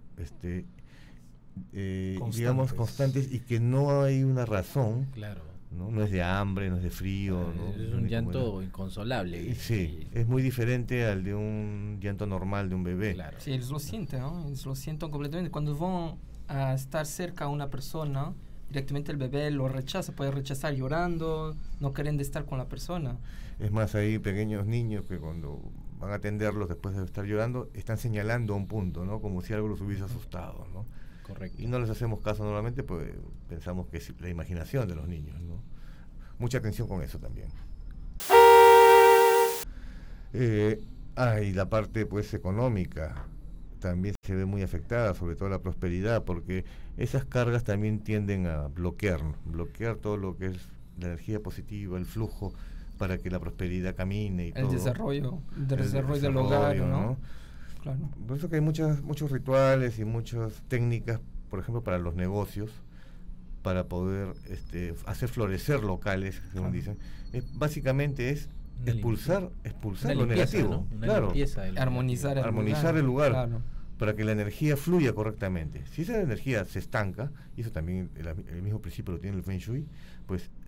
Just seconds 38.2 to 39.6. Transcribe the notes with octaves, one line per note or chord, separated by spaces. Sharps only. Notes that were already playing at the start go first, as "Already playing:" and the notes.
G4 A#4